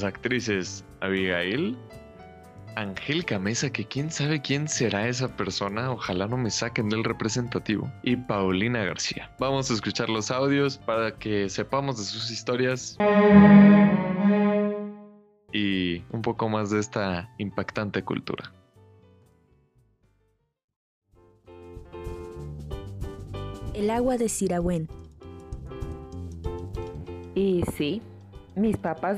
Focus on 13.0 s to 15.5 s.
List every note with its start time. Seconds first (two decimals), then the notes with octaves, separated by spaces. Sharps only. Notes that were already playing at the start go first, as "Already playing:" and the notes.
Already playing: G#3
13.27 E2 D#3
13.87 F#3
14.18 G#3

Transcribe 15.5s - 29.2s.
y un poco más de esta impactante cultura. El agua de Siragüen. Y sí, mis papás